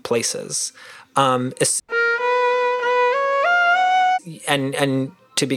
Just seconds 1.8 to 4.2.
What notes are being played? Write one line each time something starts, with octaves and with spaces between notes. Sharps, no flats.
A#4
B4
B4
C#5
F5
F#5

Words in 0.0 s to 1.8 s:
places. Um,